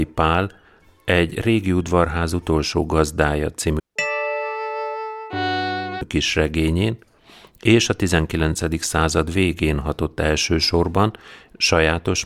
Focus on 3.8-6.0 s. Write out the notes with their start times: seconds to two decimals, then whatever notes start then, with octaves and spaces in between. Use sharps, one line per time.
3.98 A4 D5 B6 E7
5.33 G2 F#4